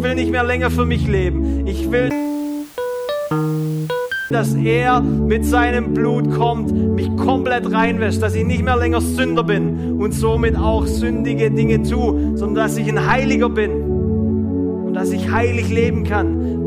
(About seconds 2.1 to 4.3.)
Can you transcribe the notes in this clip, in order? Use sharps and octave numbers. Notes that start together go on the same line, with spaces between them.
D4
B4
D5
D#3
B4
G6